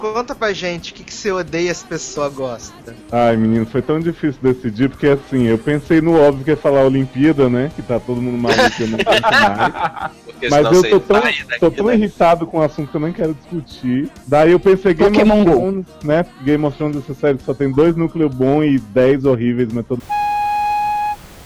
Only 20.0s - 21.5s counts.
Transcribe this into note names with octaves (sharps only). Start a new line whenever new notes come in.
G#5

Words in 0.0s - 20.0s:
Conta pra gente o que, que você odeia e essa pessoa gosta. Ai, menino, foi tão difícil decidir, porque assim, eu pensei no óbvio que é falar Olimpíada, né? Que tá todo mundo maluco, eu não mais. Porque Mas eu tô tão, tô tão né? irritado com o assunto que eu nem quero discutir. Daí eu pensei Game Pokémon of Go. Thrones, né? Game of Thrones, essa série só tem dois núcleos bons e dez horríveis, mas todo